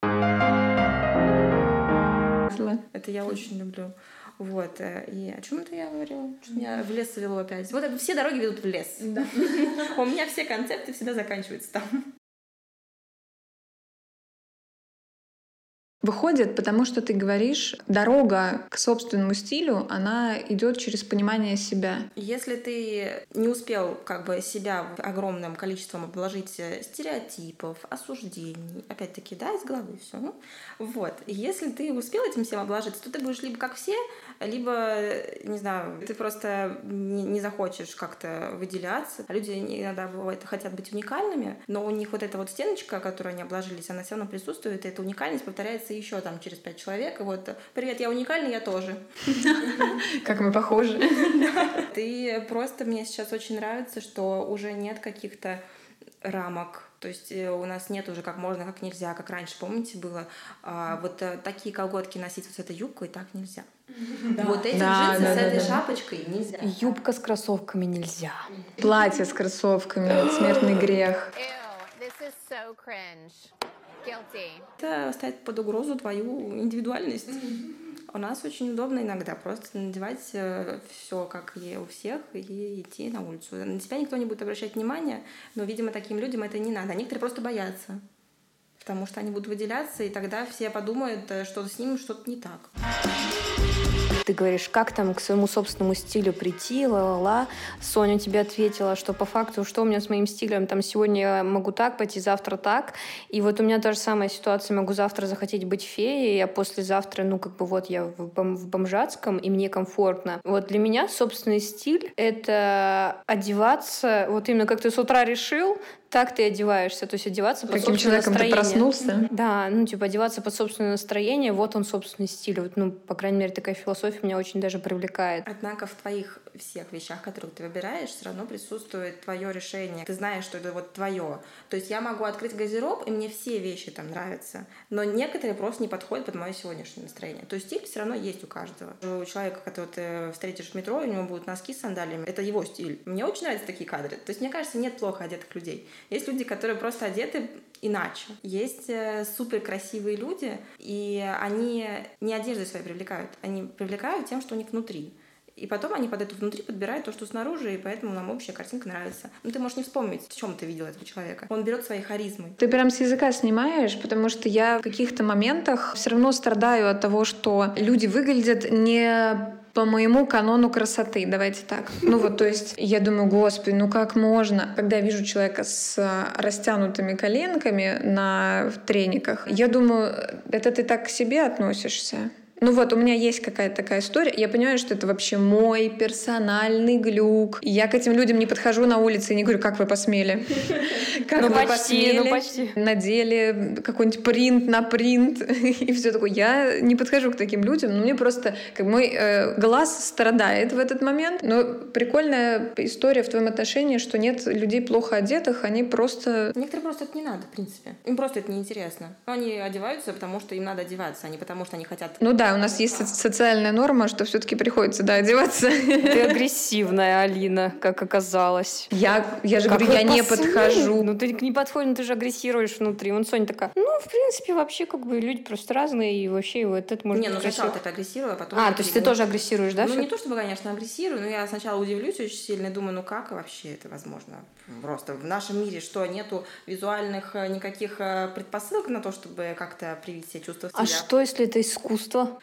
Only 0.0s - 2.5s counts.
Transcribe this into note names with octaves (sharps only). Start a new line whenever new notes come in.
G#2 G#4
F5
G#3 C4 F5
C2 F5
D#5
C3 F3 C4 D#4
G#4
D#2 A#4
D#3 G#3 D#4 A#4